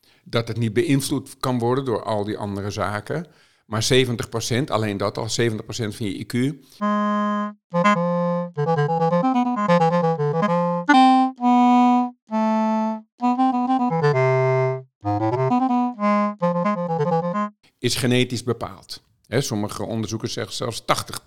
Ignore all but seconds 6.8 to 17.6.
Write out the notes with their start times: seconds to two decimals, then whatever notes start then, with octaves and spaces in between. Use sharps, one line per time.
6.82 G#3
7.74 F3
7.84 G#3
7.96 F3
8.57 D3
8.66 E3
8.77 D3
8.88 E3
9.00 E3
9.11 F3
9.23 C4
9.34 B3
9.45 B3
9.56 G#3
9.68 F3
9.80 E3
9.91 F3
10.03 E3
10.18 D3
10.33 E3
10.42 G#3
10.48 F3
10.89 D4
10.94 C4
11.40 B3
12.31 A3
13.22 B3
13.38 C4
13.53 B3
13.68 C4
13.79 B3
13.90 E3
14.02 D3
14.14 C3
15.05 G#2
15.20 A2
15.32 B2
15.36 C3
15.50 B3
15.60 C4
15.69 B3
15.97 G#3
16.42 F3
16.53 F3
16.65 G#3
16.76 F3
16.88 E3
16.99 D3
17.05 F3
17.11 E3
17.22 F3
17.34 G#3